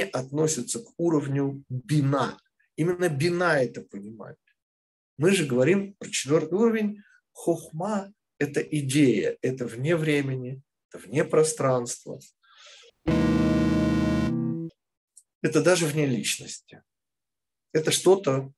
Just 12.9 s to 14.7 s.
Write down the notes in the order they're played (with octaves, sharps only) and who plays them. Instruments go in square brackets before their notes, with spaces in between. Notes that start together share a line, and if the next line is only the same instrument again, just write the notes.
[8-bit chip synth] D#2 G#3 [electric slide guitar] C3 A#3 [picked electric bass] E3 [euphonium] D#4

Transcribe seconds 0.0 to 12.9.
относится к уровню бина. Именно бина это понимает. Мы же говорим про четвертый уровень. Хохма– это идея, это вне времени, это вне пространства,